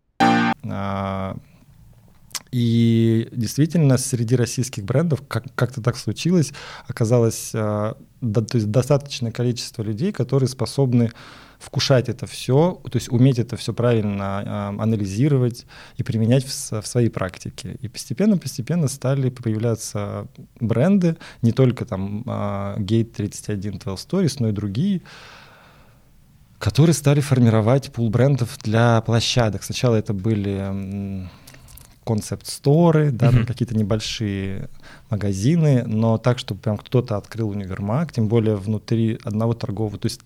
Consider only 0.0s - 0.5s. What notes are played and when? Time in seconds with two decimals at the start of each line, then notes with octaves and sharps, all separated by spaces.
0.20 A#2 F3 A#3 D4 G5